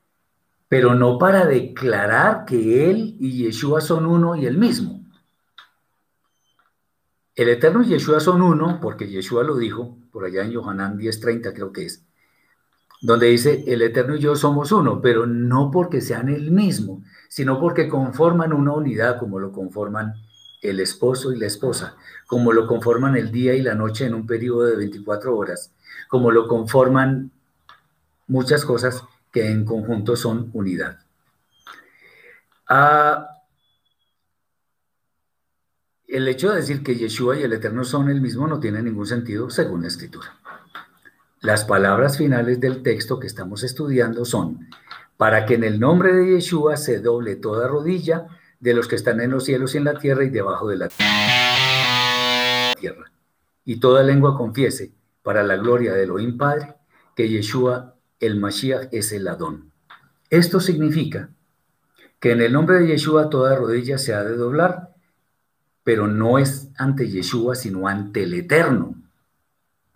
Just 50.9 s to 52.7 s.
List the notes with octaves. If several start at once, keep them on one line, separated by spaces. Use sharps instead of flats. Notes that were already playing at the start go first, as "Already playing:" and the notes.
G#2
B2
C3
B2